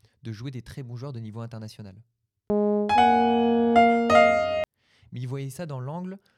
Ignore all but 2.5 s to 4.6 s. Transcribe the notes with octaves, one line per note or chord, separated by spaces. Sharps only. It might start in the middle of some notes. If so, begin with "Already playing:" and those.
Already playing: G#3
G#5
A#3 F#5
F5
D#5
F5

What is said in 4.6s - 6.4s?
Mais il voyait ça dans l'angle